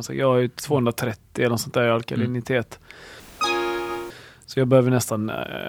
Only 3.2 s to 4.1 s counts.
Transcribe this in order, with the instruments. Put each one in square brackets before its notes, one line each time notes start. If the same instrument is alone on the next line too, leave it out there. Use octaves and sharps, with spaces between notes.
[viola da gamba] C#4 F4 A#4 [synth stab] G#5 D#6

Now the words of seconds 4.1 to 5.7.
Så jag behöver nästan, eh,